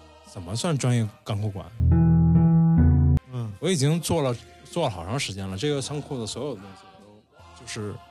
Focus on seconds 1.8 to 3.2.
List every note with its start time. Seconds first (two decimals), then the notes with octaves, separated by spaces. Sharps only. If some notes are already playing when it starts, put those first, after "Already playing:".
Already playing: E2 B2
1.92 E3
2.35 E3
2.78 E2 C#3 B3